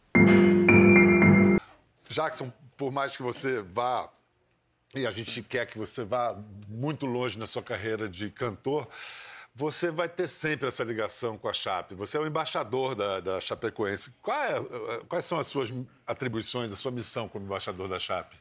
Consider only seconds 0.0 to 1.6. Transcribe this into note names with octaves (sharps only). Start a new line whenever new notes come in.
G2 F3 A3 C7
G2 F3 A3 D7
C7
G2 F3 A3 C7